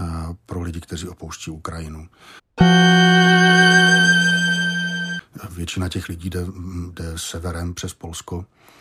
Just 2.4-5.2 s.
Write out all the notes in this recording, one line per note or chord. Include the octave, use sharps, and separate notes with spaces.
F3 F#4 G6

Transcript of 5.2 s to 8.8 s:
Většina těch lidí jde, jde severem přes Polsko